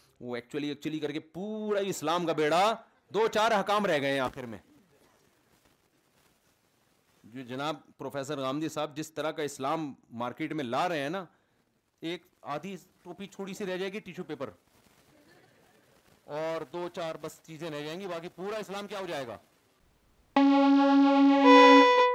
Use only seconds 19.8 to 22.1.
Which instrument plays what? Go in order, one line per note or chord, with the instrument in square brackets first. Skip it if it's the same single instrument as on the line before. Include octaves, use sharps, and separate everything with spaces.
[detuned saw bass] C#4
[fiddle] B4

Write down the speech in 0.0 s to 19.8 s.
وہ ایکچولی ایکچولی کر کے پورا اسلام کا بیڑا دو چار حکام رہ گئے ہیں آخر میں جو جناب پروفیسر غامدی صاحب جس طرح کا اسلام مارکیٹ میں لا رہے ہیں نا ایک آدھی ٹوپی چھوڑی سی رہ جائے گی ٹیشو پیپر اور دو چار بس چیزیں رہ جائیں گی باقی پورا اسلام کیا ہو جائے گا